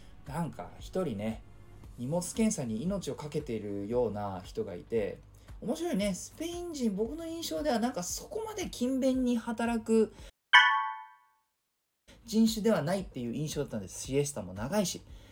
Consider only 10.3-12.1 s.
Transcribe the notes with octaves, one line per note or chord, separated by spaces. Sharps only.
A5 B5 C#6 F#6 G6